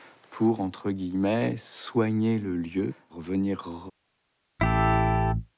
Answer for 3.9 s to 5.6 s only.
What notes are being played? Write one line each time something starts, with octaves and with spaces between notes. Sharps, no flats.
A1 E4 G4 A4